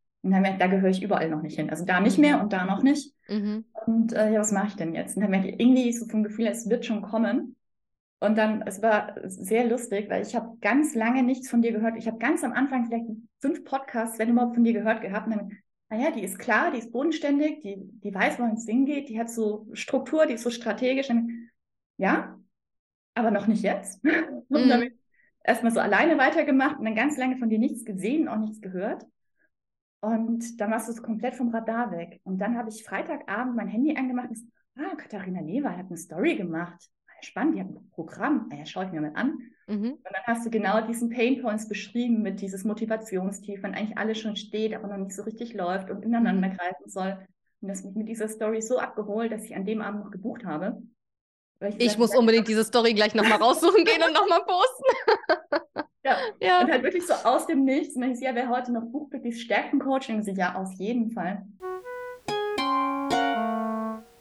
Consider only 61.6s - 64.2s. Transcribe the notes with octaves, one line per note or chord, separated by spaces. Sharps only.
F#4
B4
G#4 G#5
C#4 G5 C6
A#4 F5 F#5
A3